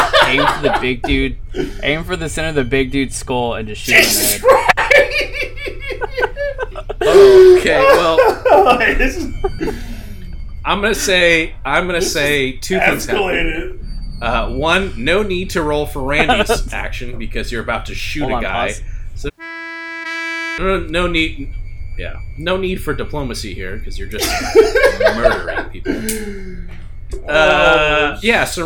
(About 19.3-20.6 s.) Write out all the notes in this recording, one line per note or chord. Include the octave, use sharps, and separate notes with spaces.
E4
E4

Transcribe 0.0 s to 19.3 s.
aim for the big dude, aim for the center of the big dude's skull, and just shoot him in the head. okay, well, this is I'm gonna say I'm gonna say two things. happen. escalated. Uh, one, no need to roll for Randy's action because you're about to shoot Hold a on, guy. pause. So